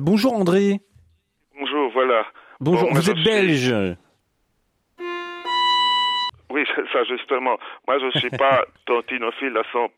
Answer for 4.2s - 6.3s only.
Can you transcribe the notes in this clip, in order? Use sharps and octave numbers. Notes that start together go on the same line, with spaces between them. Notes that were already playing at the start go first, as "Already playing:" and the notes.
F4
B5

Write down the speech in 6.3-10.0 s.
Oui, ça justement. Moi, je suis pas tantinophile à 100%.